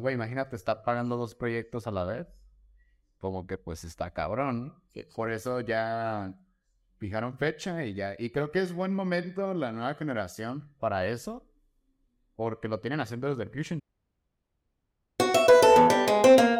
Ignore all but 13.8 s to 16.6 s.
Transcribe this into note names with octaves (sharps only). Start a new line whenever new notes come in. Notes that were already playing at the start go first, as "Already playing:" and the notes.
F#4
E5
B4
A4
E2
G3
G#3
C4
A#3